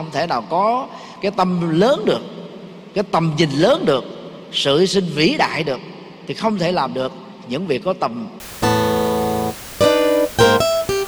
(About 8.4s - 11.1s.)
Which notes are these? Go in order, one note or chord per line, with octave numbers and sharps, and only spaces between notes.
E2 A2 B3 A5
D4 D#4 B4 D5
G#2 A#3 F#4 A#4 C5 G5
E5
G4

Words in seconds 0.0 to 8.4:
không thể nào có cái tâm lớn được cái tầm nhìn lớn được sự sinh vĩ đại được. Thì không thể làm được những việc có tầm